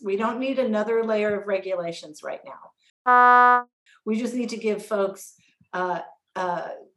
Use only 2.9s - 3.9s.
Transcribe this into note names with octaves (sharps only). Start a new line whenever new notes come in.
B3